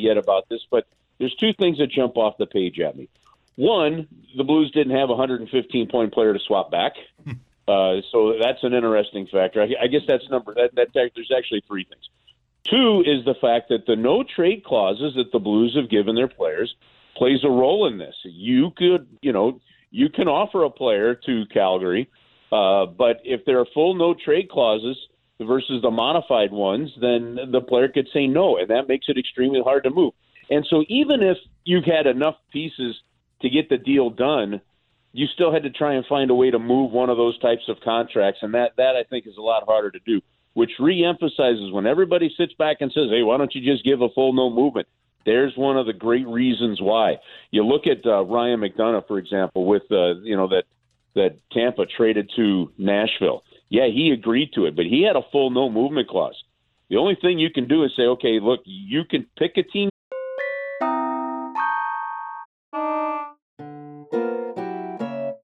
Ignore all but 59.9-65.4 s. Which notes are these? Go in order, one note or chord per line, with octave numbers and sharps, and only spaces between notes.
C5
C#5 A6 B6
C4 E4 E5 G5 A#5 D#6
A5 A#5 C#6 D#6 G6
D4 D#4
D3
A#3 B3 F4 A#4 C5
F#3 E4 F#4 G4
C#3 A#3 C#5 E5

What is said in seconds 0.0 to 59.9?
yet about this, but there's two things that jump off the page at me. One, the Blues didn't have a 115 point player to swap back, uh, so that's an interesting factor. I, I guess that's number that, that there's actually three things. Two is the fact that the no trade clauses that the Blues have given their players plays a role in this. You could, you know, you can offer a player to Calgary, uh, but if there are full no trade clauses versus the modified ones, then the player could say no, and that makes it extremely hard to move. And so even if you've had enough pieces to get the deal done, you still had to try and find a way to move one of those types of contracts, and that that I think is a lot harder to do. Which reemphasizes when everybody sits back and says, "Hey, why don't you just give a full no movement?" There's one of the great reasons why. You look at uh, Ryan McDonagh, for example, with uh, you know that that Tampa traded to Nashville. Yeah, he agreed to it, but he had a full no movement clause. The only thing you can do is say, okay, look, you can pick a team